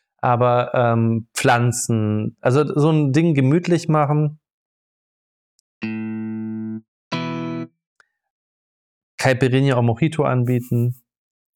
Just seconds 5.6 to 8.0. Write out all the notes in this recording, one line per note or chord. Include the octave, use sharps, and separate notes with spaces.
A2
B2 E3 E4